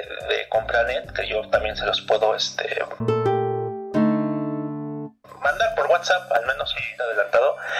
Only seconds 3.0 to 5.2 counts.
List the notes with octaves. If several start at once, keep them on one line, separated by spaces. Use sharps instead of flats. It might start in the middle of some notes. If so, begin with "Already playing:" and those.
Already playing: A#2 A3
A4
G4
D3 A3 D#4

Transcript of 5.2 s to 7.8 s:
mandar por WhatsApp, al menos adelantado,